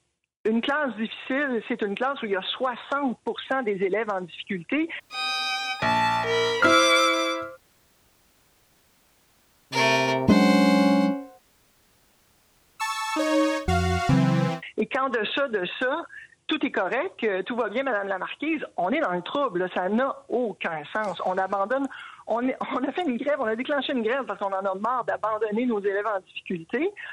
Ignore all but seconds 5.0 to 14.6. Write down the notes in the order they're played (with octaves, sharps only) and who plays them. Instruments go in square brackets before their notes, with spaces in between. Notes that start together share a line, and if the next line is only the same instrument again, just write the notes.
[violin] G5 D#6
[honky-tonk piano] A#1 [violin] A5
[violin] A#4 B5
[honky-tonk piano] E4 E6 F6 [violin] C5 D6
[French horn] C3 [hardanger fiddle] A3 A#4
[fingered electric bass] F#3 G#3 D4 [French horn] C#4 [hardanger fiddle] C5 F#5
[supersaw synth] A5 C#6 E6
D#4 C#5
[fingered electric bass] F2 [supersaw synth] F#4 F5
[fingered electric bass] C#3 F#3 [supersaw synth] E3 C4